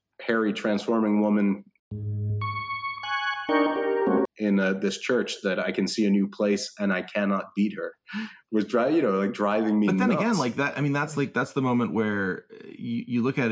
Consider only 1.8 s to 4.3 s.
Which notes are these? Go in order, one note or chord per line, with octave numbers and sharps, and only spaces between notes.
G#2
C#6
G#5 C#6 F#6
D4 D#4 A#4 G5 C#6
G4 A#4
G3 A3 A#3 C4 C#4 F#4